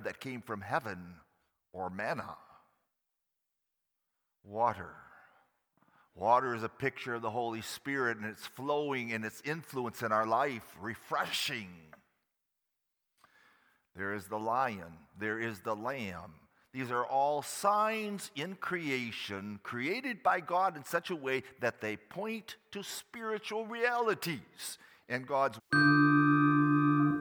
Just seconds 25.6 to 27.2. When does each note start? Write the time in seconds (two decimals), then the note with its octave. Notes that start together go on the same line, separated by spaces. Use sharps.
25.73 D3 F4 D6 D#6 G6